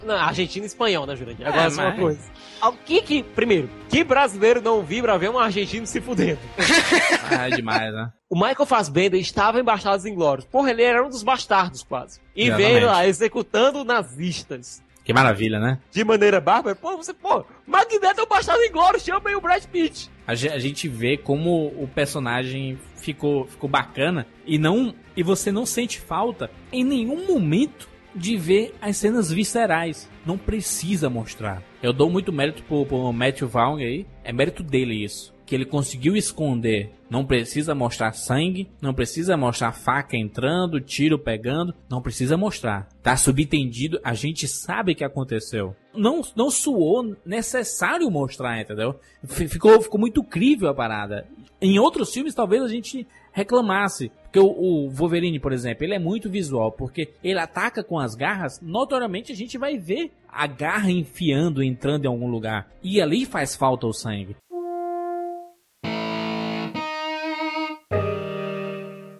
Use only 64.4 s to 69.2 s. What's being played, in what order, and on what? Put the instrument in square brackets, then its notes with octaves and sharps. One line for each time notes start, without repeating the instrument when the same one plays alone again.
[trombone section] F4
[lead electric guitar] E3 A3
D#4
[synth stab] G2 G#4 D#5 [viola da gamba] D#3 G3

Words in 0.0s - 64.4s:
Não, Argentina e espanhol, né, Jurandir? Agora é, só uma coisa. O que que. Primeiro, que brasileiro não vibra ver um argentino se fudendo? ah, é demais, né? O Michael Fassbender estava em Bastardos Inglórios. Porra, ele era um dos bastardos, quase. E Exatamente. veio lá executando nazistas. Que maravilha, né? De maneira bárbara. Pô, você, pô, Magneto é o bastardo Inglórios, chama aí o Brad Pitt. A gente vê como o personagem ficou, ficou bacana e não e você não sente falta em nenhum momento de ver as cenas viscerais. Não precisa mostrar. Eu dou muito mérito pro, pro Matthew Vaughn aí. É mérito dele isso. Que ele conseguiu esconder Não precisa mostrar sangue, não precisa mostrar faca entrando, tiro pegando, não precisa mostrar. Tá subentendido, a gente sabe que aconteceu. Não, não suou necessário mostrar, entendeu? Ficou, ficou muito crível a parada. Em outros filmes, talvez a gente reclamasse. Porque o, o, Wolverine, por exemplo, ele é muito visual, porque ele ataca com as garras, notoriamente a gente vai ver a garra enfiando, entrando em algum lugar. E ali faz falta o sangue.